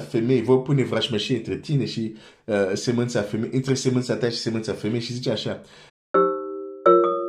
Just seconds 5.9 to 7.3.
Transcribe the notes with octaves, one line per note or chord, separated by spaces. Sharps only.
D#4 G4 C5 E6
F4 A#4 C#5 E6
D#6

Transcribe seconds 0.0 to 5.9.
femei, vor pune vrașmășie între tine și uh, semânța femei, între semânța ta și semânța femei și zice așa,